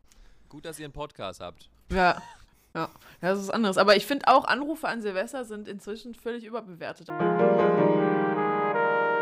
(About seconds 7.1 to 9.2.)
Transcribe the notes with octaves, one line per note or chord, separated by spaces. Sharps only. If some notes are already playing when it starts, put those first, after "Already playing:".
Already playing: D#3 F4
F3 G#3
G3 A#3
F3 G#3
D#3 G3
G4
G#4
A#4